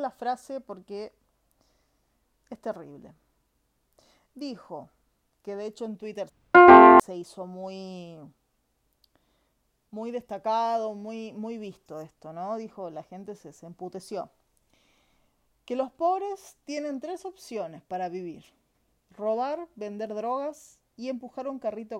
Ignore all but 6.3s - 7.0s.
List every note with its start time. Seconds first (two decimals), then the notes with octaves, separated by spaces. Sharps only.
6.54 F4
6.68 A3 C4 F4 G4